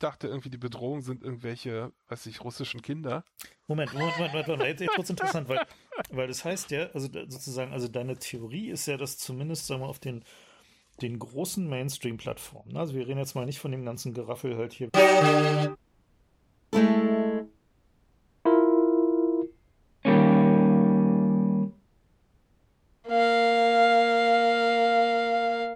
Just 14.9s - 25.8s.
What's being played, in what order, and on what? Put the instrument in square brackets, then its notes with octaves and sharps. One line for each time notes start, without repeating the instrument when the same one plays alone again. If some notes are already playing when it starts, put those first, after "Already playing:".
[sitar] F#3 D#4 G4
D3
[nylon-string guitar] G#3 A3 E4 A4
[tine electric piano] E4 F4 A#4
[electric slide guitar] D#3 G3 A#3 C#4
[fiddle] A#3 F5